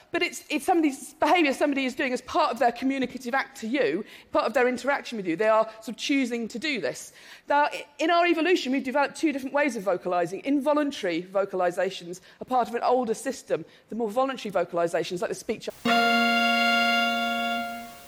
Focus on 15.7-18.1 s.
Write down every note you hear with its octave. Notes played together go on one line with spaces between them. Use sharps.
A#3 C#5 F5